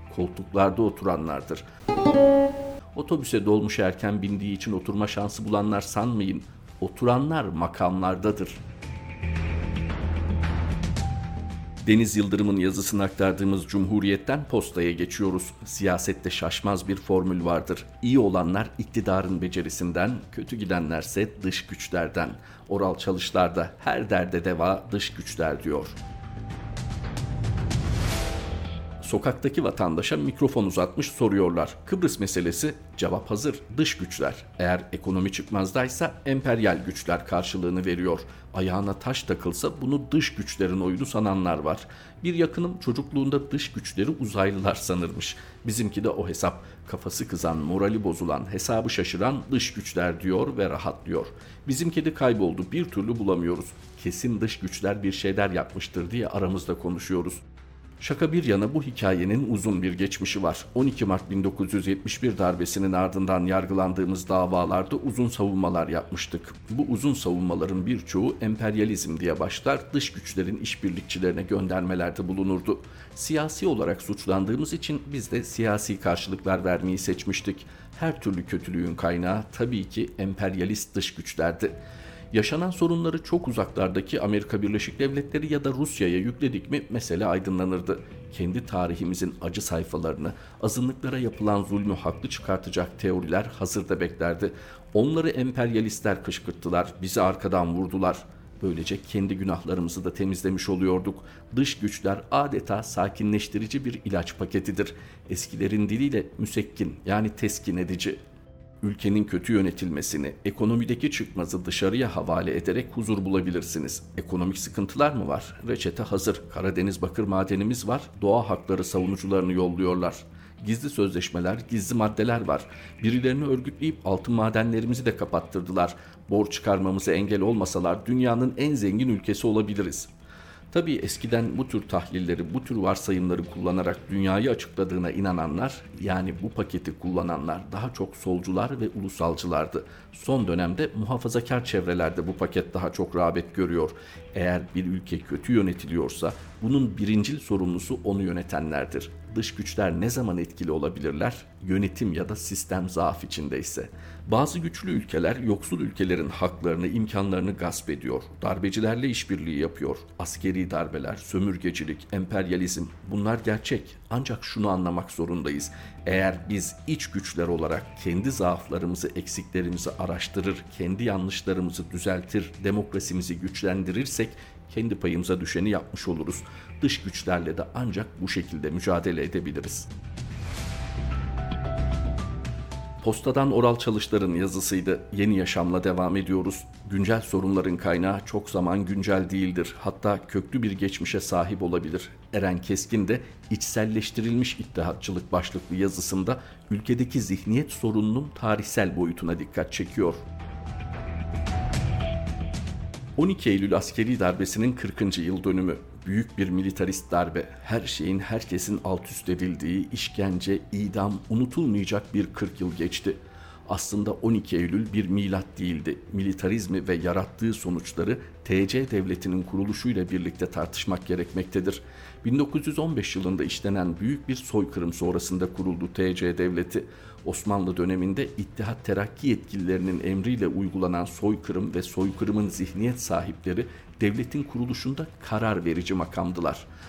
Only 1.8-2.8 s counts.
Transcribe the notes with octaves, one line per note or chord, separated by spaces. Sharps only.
G#4
G4
D4
C#4